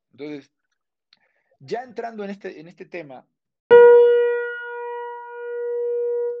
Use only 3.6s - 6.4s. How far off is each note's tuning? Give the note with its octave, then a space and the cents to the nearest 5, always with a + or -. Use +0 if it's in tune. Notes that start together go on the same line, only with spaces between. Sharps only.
A#4 +45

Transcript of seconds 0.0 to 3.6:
Entonces, ya entrando en este, en este tema,